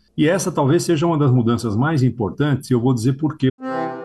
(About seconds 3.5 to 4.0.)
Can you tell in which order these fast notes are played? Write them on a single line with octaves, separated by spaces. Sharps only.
C4 C3 E3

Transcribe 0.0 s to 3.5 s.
E essa talvez seja uma das mudanças mais importantes, e eu vou dizer por quê